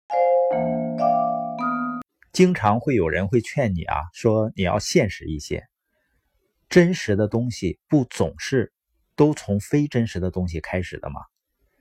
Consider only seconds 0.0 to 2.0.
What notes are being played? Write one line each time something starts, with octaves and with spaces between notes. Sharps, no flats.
C5 D5 F5 G#5
D2 E3 A#3
D5 E5 F5 G5 D6
B3 D#6 F6